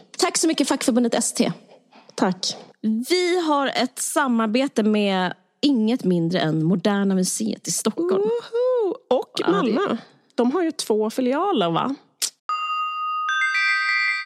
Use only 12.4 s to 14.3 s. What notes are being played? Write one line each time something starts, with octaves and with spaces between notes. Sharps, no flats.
D#6
G6
C7
B6 D7
C7
B6
C7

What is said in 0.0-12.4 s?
Tack så mycket fackförbundet ST. Tack. Vi har ett samarbete med inget mindre än Moderna Museet i Stockholm. Woho! Och Malmö. De har ju två filialer va?